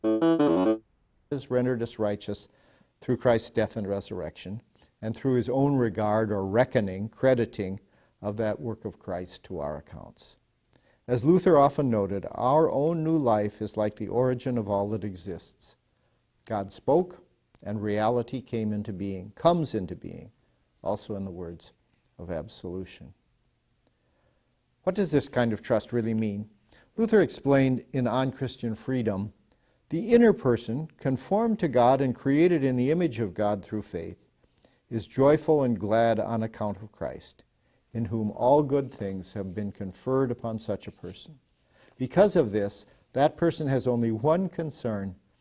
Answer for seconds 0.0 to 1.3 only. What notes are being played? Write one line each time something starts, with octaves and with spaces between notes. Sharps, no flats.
A2
E3
D3
E2
F#2
A2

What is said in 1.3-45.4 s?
has rendered us righteous through Christ's death and resurrection, and through his own regard or reckoning, crediting of that work of Christ to our accounts. As Luther often noted, our own new life is like the origin of all that exists. God spoke, and reality came into being, comes into being, also in the words of absolution. What does this kind of trust really mean? Luther explained in On Christian Freedom the inner person, conformed to God and created in the image of God through faith, is joyful and glad on account of Christ, in whom all good things have been conferred upon such a person. Because of this, that person has only one concern